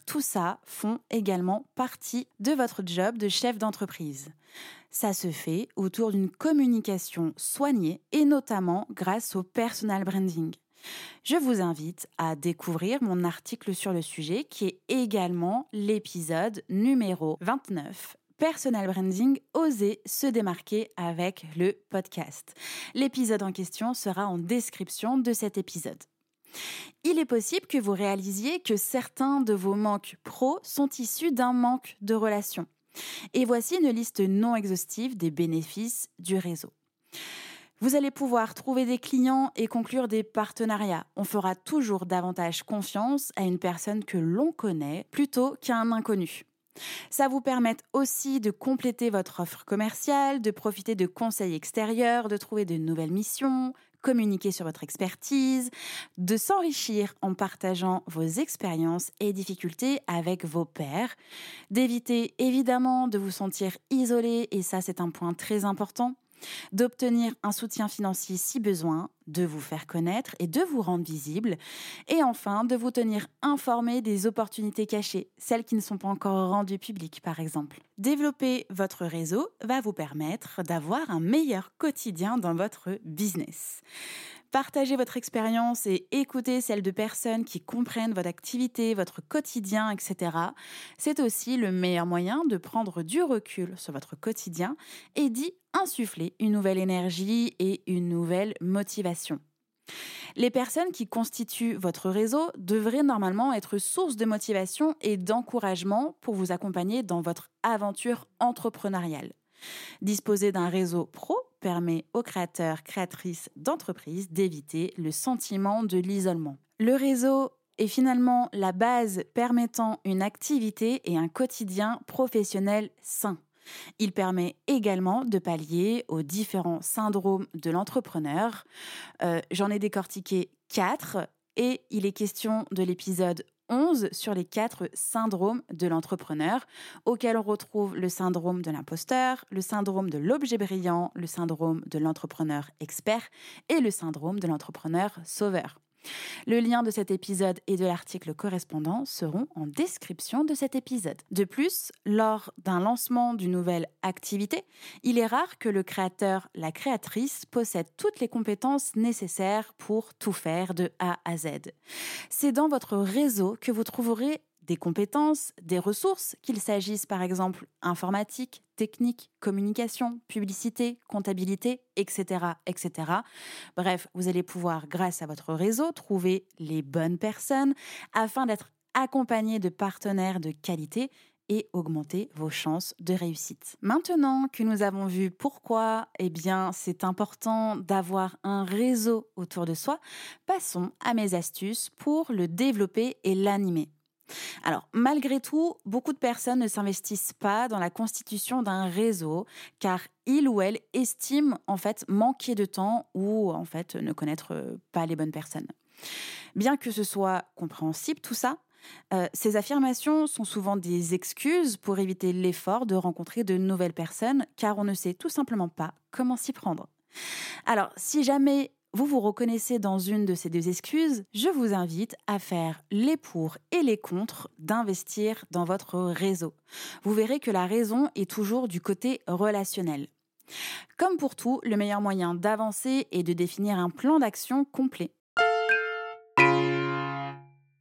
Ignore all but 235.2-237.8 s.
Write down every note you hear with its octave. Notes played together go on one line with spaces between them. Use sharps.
A4 F5 F6
G6 D#7
C#3 F4 B5 B6 D7 D#7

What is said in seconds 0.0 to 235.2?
Tout ça font également partie de votre job de chef d'entreprise. Ça se fait autour d'une communication soignée et notamment grâce au personal branding. Je vous invite à découvrir mon article sur le sujet qui est également l'épisode numéro 29 personal branding, oser se démarquer avec le podcast. L'épisode en question sera en description de cet épisode. Il est possible que vous réalisiez que certains de vos manques pro sont issus d'un manque de relation. Et voici une liste non exhaustive des bénéfices du réseau. Vous allez pouvoir trouver des clients et conclure des partenariats. On fera toujours davantage confiance à une personne que l'on connaît plutôt qu'à un inconnu. Ça vous permet aussi de compléter votre offre commerciale, de profiter de conseils extérieurs, de trouver de nouvelles missions, communiquer sur votre expertise, de s'enrichir en partageant vos expériences et difficultés avec vos pairs, d'éviter évidemment de vous sentir isolé, et ça c'est un point très important, d'obtenir un soutien financier si besoin, de vous faire connaître et de vous rendre visible, et enfin de vous tenir informé des opportunités cachées, celles qui ne sont pas encore rendues publiques par exemple. Développer votre réseau va vous permettre d'avoir un meilleur quotidien dans votre business. Partagez votre expérience et écoutez celle de personnes qui comprennent votre activité, votre quotidien, etc. C'est aussi le meilleur moyen de prendre du recul sur votre quotidien et d'y insuffler une nouvelle énergie et une nouvelle motivation. Les personnes qui constituent votre réseau devraient normalement être source de motivation et d'encouragement pour vous accompagner dans votre aventure entrepreneuriale. Disposer d'un réseau pro permet aux créateurs, créatrices d'entreprises d'éviter le sentiment de l'isolement. Le réseau est finalement la base permettant une activité et un quotidien professionnel sain. Il permet également de pallier aux différents syndromes de l'entrepreneur. Euh, j'en ai décortiqué quatre et il est question de l'épisode 11 sur les quatre syndromes de l'entrepreneur, auxquels on retrouve le syndrome de l'imposteur, le syndrome de l'objet brillant, le syndrome de l'entrepreneur expert et le syndrome de l'entrepreneur sauveur. Le lien de cet épisode et de l'article correspondant seront en description de cet épisode. De plus, lors d'un lancement d'une nouvelle activité, il est rare que le créateur, la créatrice possède toutes les compétences nécessaires pour tout faire de A à Z. C'est dans votre réseau que vous trouverez des compétences, des ressources, qu'il s'agisse par exemple informatique, technique, communication, publicité, comptabilité, etc., etc. Bref, vous allez pouvoir, grâce à votre réseau, trouver les bonnes personnes afin d'être accompagné de partenaires de qualité et augmenter vos chances de réussite. Maintenant que nous avons vu pourquoi, eh bien, c'est important d'avoir un réseau autour de soi, passons à mes astuces pour le développer et l'animer. Alors, malgré tout, beaucoup de personnes ne s'investissent pas dans la constitution d'un réseau car ils ou elles estiment en fait manquer de temps ou en fait ne connaître pas les bonnes personnes. Bien que ce soit compréhensible tout ça, euh, ces affirmations sont souvent des excuses pour éviter l'effort de rencontrer de nouvelles personnes car on ne sait tout simplement pas comment s'y prendre. Alors, si jamais vous vous reconnaissez dans une de ces deux excuses, je vous invite à faire les pour et les contre d'investir dans votre réseau. Vous verrez que la raison est toujours du côté relationnel. Comme pour tout, le meilleur moyen d'avancer est de définir un plan d'action complet.